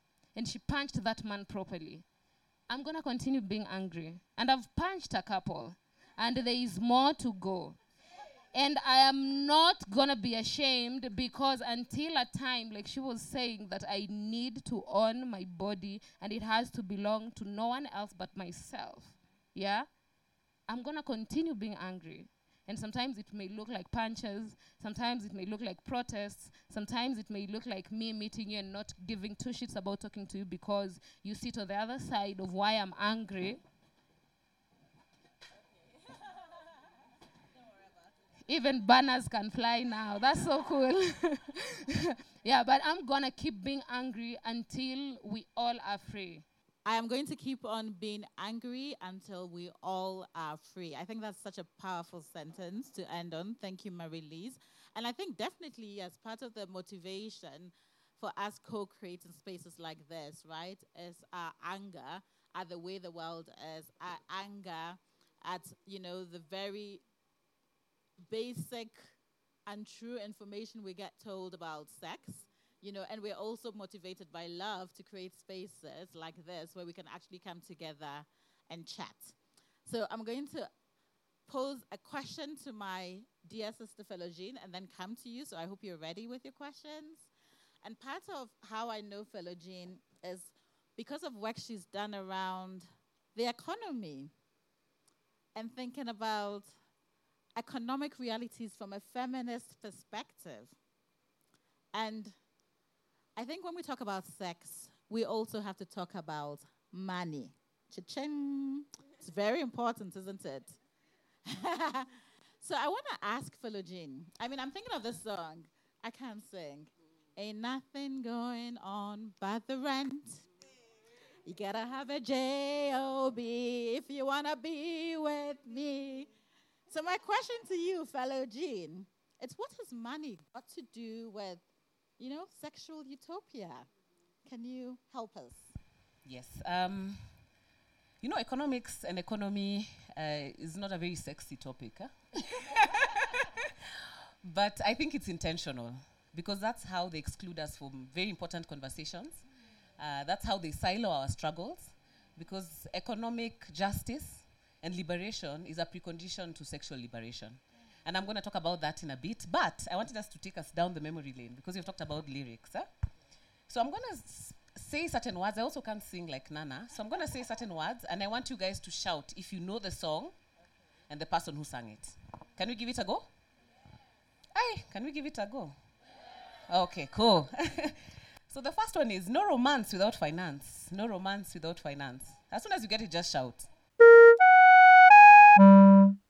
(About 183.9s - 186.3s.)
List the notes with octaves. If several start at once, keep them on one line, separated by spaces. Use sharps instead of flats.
A#4
F#5
G#5
G3